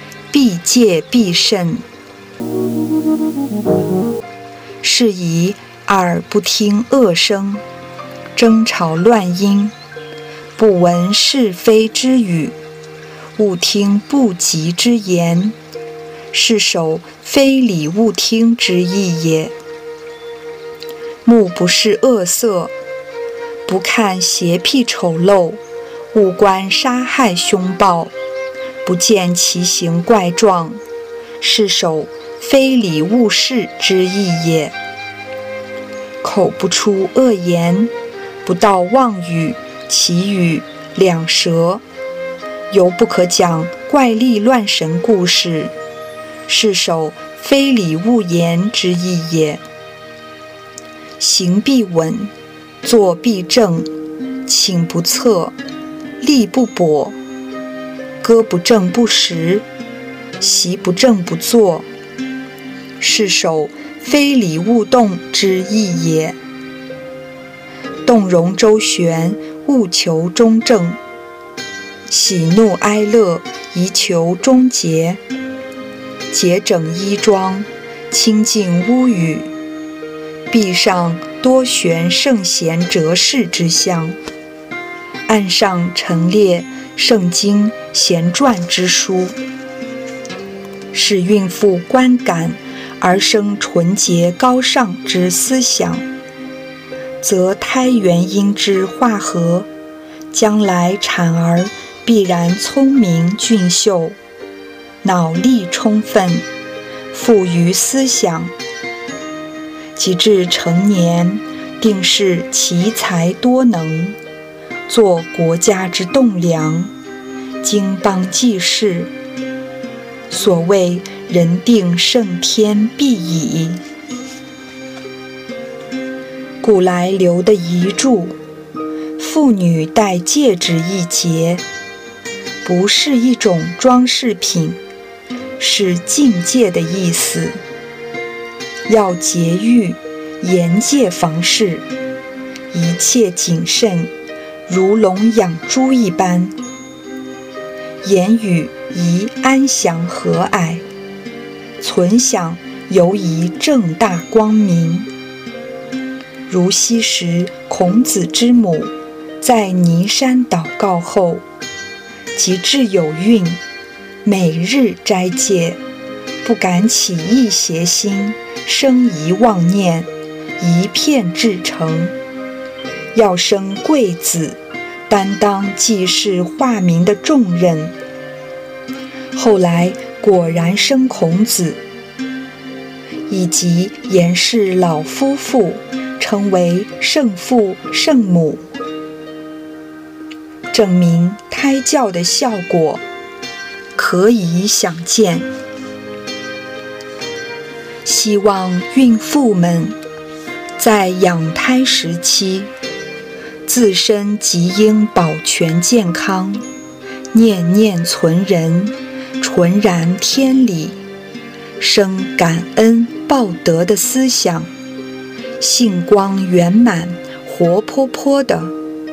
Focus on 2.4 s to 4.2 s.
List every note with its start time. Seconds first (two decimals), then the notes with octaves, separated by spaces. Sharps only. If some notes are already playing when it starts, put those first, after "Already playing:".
Already playing: A#2 F#3 D#4
2.51 F#4
2.74 D#4
2.88 D#4
3.04 D#4
3.19 D#4
3.35 C#4
3.50 G#3
3.65 G#2 D#3 F#3 G#3 D#4 F#4
3.87 F#3
4.02 A#3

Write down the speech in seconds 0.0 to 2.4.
必戒必慎。